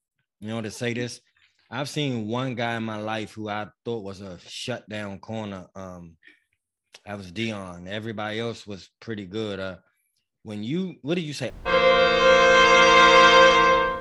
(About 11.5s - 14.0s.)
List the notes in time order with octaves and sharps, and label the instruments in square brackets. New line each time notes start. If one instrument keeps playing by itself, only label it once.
[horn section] E3 F3 A#3 C5